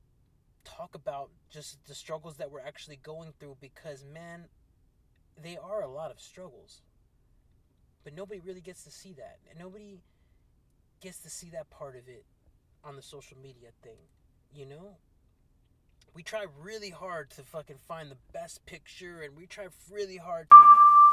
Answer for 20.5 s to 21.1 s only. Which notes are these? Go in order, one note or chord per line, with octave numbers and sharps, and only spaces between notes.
D6